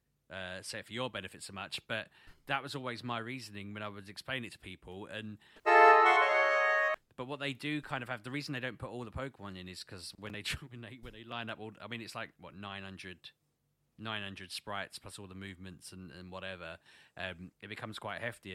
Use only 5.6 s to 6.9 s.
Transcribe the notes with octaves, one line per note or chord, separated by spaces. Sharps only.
F4 G#4 A4 D#5 E6
F#5 C6 C#6
C#5 D#5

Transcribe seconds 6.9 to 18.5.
but what they do kind of have the reason they don't put all the pokemon in is because when they when they when they line up all i mean it's like what 900 900 sprites plus all the movements and, and whatever, um, it becomes quite hefty.